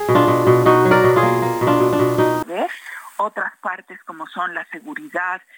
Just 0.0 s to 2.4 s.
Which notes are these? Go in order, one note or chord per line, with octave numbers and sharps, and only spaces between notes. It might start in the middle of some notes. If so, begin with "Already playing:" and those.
Already playing: G#4
B2
D4 F4
B2
B2
B2 D#4 F#4
F#3
A#4 D5
B2
F4 G#4
A#3
A#3
B2
D4 F4
B2
D4
B2
B2 D#4